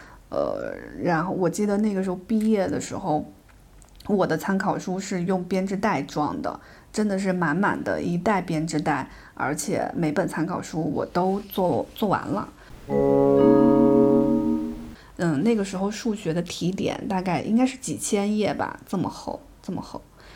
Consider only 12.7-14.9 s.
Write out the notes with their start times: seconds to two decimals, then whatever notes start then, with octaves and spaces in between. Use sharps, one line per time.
12.90 C#3 G#3 B4
13.37 A#3 D#4 G#4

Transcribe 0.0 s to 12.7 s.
呃，然后我记得那个时候毕业的时候。我的参考书是用编织袋装的，真的是满满的一袋编织袋，而且每本参考书我都做做完了。